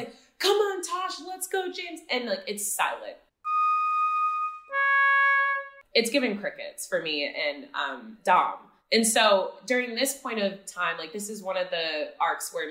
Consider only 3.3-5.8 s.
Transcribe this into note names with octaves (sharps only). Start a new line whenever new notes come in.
D#6
C#5